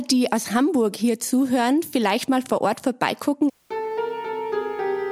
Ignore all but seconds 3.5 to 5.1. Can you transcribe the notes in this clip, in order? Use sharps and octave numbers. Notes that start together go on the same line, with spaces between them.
A4
A#4
A4
G#4
G4